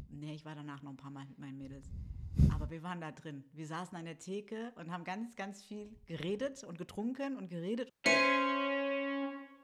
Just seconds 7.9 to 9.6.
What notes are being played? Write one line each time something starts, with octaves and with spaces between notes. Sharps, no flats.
C#4 C5 E5 C#7 D#7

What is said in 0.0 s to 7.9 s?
Nee, ich war danach noch ein paar Mal mit meinen Mädels. Aber wir waren da drin. Wir saßen an der Theke und haben ganz, ganz viel geredet und getrunken und geredet